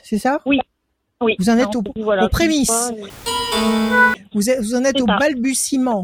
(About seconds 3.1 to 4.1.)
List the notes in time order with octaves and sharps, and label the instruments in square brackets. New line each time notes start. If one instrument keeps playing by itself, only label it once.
[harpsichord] A#4 B5
G#3 A3 A4
[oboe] B4